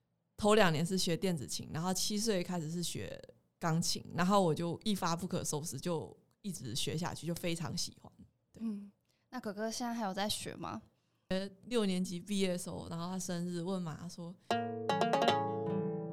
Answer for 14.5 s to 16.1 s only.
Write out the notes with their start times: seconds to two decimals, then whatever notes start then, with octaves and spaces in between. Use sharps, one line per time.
14.51 A2 A#3
14.89 E3 G3 C#4
15.01 A#3
15.13 C#3 C#4
15.22 A#3
15.28 A2 C#3 C#4
15.66 E3 G3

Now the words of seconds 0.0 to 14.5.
头两年是学电子琴，然后七岁开始是学钢琴，然后我就一发不可收拾，就一直学下去，就非常喜欢。嗯，那哥哥现在还有在学吗？呃，六年级毕业的时候，然后他生日问妈说